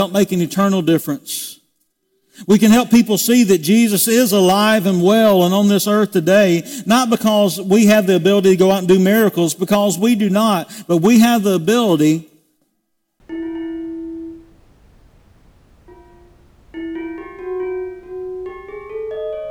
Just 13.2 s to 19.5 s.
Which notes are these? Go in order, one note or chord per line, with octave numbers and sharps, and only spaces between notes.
E4
F4
E4
F4
E4
F4
G4
F#4
F4
F#4
G4
G#4
A4
D#5
C#5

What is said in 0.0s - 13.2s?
help make an eternal difference. We can help people see that Jesus is alive and well and on this earth today, not because we have the ability to go out and do miracles, because we do not, but we have the ability.